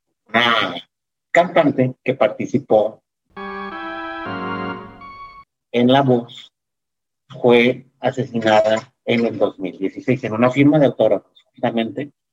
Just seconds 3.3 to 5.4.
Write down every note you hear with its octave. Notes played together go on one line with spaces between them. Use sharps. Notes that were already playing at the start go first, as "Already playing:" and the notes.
G3 G#5 C#6
E4 G5 G#5
G#2 F#3 A#3 C#4 F5 C6
C#6